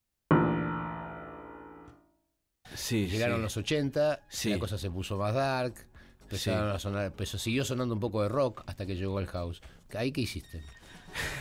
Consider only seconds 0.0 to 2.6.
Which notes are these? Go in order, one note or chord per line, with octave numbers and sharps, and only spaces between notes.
A1 D2 A#2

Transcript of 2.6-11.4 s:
Sí, Llegaron los 80, Sí. la cosa se puso más dark, empezaron a sonar, empezó, siguió sonando un poco de rock hasta que llegó el house. ¿Ahí qué hiciste?